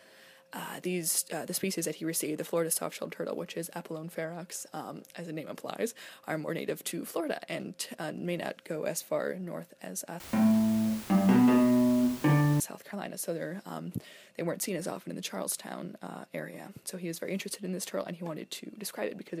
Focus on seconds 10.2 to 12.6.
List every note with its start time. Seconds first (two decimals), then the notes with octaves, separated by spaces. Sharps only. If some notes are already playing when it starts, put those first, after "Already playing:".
10.33 A2
11.10 G2
11.29 B2
11.48 B2
12.24 D3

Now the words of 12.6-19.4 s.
South Carolina. So they're um, they weren't seen as often in the Charlestown uh, area. So he was very interested in this turtle and he wanted to describe it because